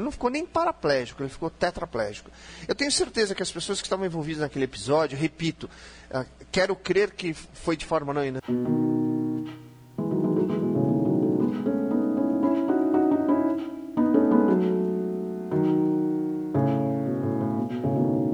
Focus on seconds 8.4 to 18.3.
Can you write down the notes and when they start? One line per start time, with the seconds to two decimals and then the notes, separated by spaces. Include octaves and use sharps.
8.48 B2
8.65 B2 D#3
9.98 E3 G#3
10.11 D#3 F#3
10.24 E3 G#3
10.36 F#3 A3
10.50 E3 G#3
10.62 B2
10.75 A2 C#3
10.88 B2 D#3
11.05 D#3 F#3
11.22 F#3 A3
11.40 G#3 B3
11.66 A3 C#4
11.91 B3 D#4
12.17 C#4 E4
12.43 C#4 E4
12.68 D#4 F#4
12.94 D#4 F#4
13.11 D#4 F#4
13.28 C#4 E4
13.97 B3 D#4
14.14 A3 C#4
14.31 G#3 B3
14.48 F#3 A3
15.51 D#3 F#3
16.54 A2 C#3
17.06 B2
17.23 A2
17.41 A2
17.57 B2
17.70 B2
17.84 A2 C#3
17.96 B2 D#3